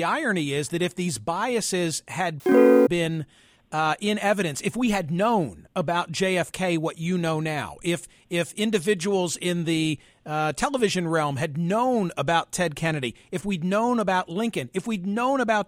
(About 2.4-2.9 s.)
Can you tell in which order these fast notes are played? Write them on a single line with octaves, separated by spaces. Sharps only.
F#4 C#4 A#3 B4 A4